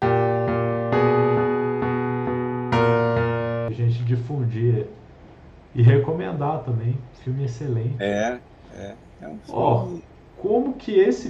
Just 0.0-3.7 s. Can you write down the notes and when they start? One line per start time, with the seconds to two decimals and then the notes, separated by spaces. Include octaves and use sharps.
0.02 A#2 G4
0.48 A#2
0.92 B2 G#4
1.37 B2
1.82 B2
2.27 B2
2.72 A#2 A#4
3.17 A#2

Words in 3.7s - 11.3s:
a gente difundir e recomendar também. Filme excelente. É, é. É um filme... oh, como que esse